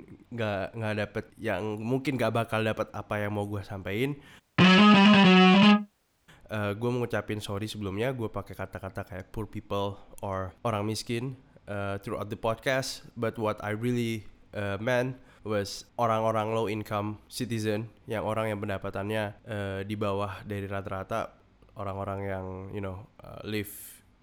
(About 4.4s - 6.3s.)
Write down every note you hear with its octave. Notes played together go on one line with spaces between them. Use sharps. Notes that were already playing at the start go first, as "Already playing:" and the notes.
F3
F#3
G#3
G3
G#3
G3
F#3
G3
G#3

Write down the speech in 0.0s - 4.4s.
nggak nggak dapet yang mungkin nggak bakal dapat apa yang mau gue sampaikan